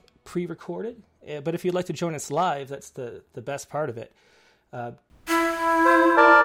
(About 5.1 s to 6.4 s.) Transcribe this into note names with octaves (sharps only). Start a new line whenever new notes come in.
E4
C5
A#4 D5 A5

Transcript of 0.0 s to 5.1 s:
pre recorded. Uh, but if you'd like to join us live, that's the, the best part of it. Uh,